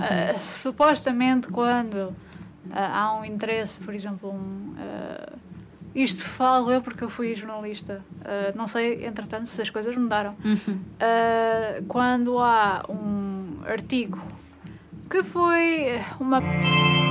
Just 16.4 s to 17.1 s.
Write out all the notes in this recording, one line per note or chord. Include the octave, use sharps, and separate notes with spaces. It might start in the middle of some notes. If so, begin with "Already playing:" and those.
Already playing: F2 D3 F3
C6 E6